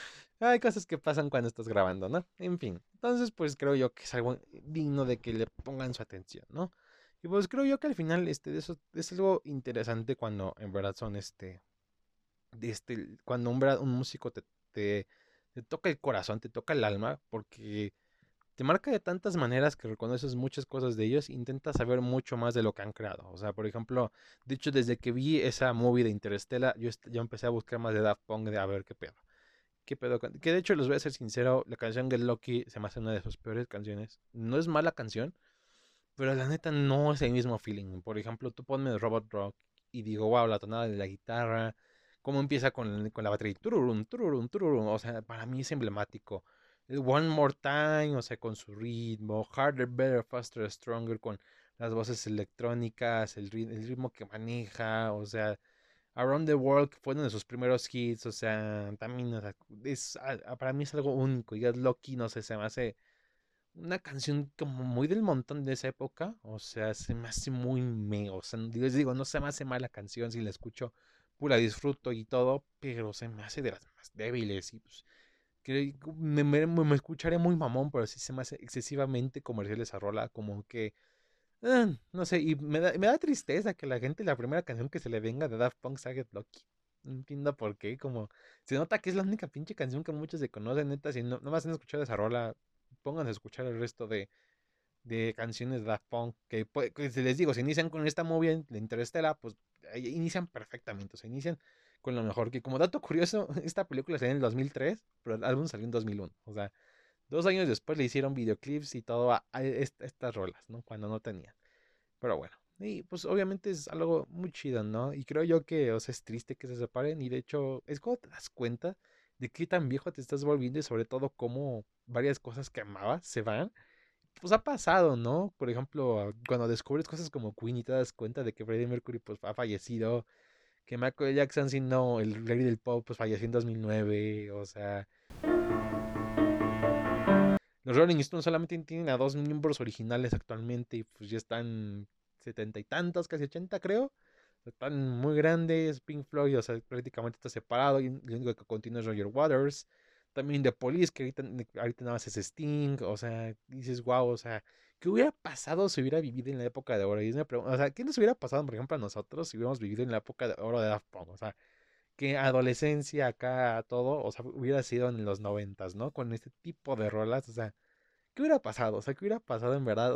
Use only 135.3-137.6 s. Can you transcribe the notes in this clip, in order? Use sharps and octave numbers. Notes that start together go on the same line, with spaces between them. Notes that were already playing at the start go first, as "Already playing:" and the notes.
D#4
A#1 F4
A2
A2
A2
A2 D#4
A2
A2 D4
A#1
D3 G3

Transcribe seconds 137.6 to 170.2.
los Rolling Stones solamente tienen a dos miembros originales actualmente y pues ya están setenta y tantos, casi ochenta creo, están muy grandes, Pink Floyd, o sea, prácticamente está separado, y lo único que continúa es Roger Waters, también The Police, que ahorita, ahorita nada más es Sting, o sea, dices, wow, o sea, ¿qué hubiera pasado si hubiera vivido en la época de oro? Y me pregunto, o sea, ¿qué nos hubiera pasado, por ejemplo, a nosotros si hubiéramos vivido en la época de oro de Daft Punk? O sea, que adolescencia acá, todo, o sea, hubiera sido en los noventas, ¿no? Con este tipo de rolas, o sea, ¿qué hubiera pasado? O sea, ¿qué hubiera pasado en verdad?